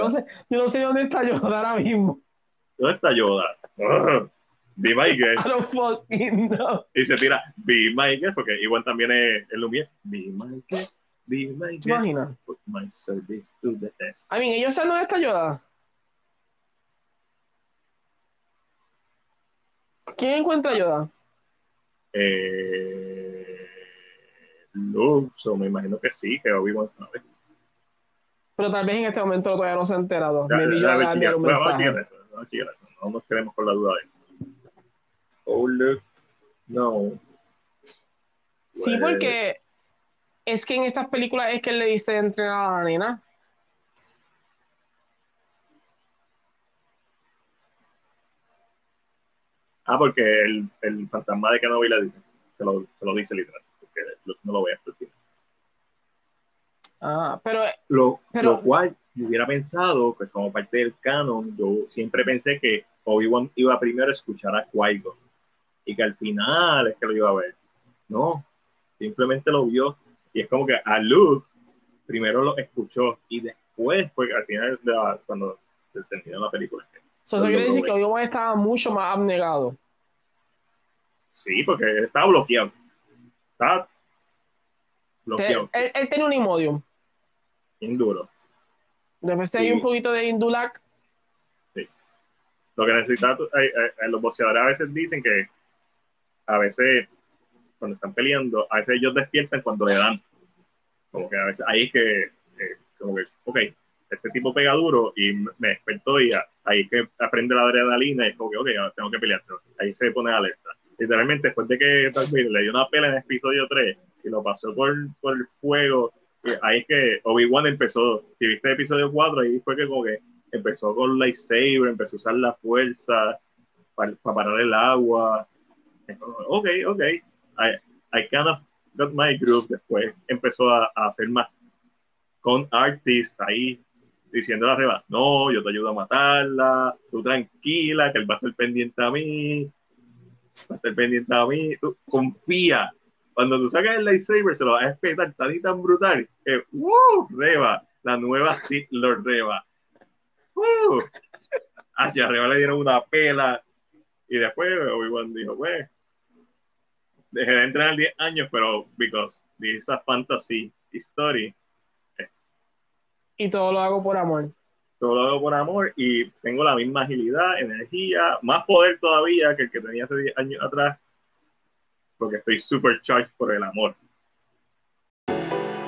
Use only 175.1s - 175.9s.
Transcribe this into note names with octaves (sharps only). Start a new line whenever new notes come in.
C#2 C#3 E3 F#4 A4
G4 B4